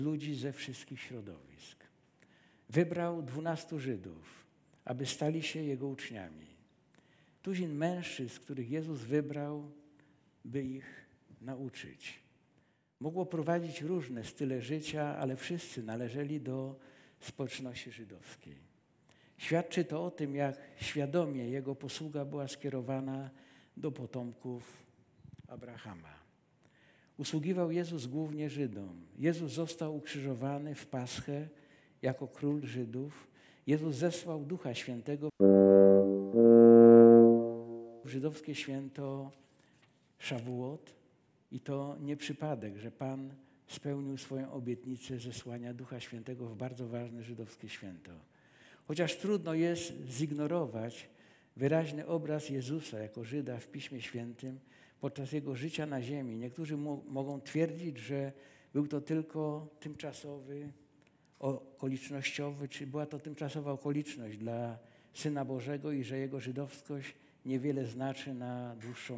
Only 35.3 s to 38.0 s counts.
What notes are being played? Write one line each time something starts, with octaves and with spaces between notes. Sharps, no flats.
G2
A#2